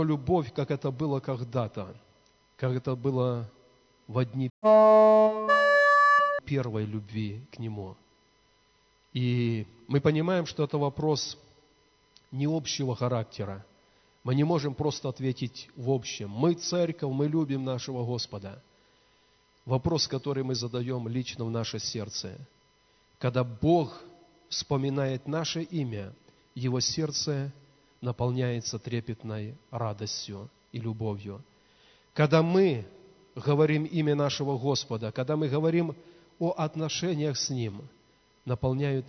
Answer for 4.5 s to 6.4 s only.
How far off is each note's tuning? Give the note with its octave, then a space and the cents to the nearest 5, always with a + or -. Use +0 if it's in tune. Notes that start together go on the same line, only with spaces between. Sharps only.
A3 -30
D5 -35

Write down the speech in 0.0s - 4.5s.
любовь, как это было когда-то, как это было в дни